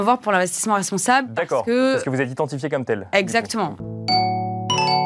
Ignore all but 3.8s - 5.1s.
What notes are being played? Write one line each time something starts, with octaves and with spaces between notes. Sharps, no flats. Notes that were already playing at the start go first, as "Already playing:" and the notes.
Already playing: A2 E3 A3
A2 F#3 D4 F#5
D3 F#3 B3 D4 F#4 B5
A5
F#5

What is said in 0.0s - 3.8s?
voir pour l'investissement responsable. D'accord, parce, que... parce que vous êtes identifié comme tel. Exactement.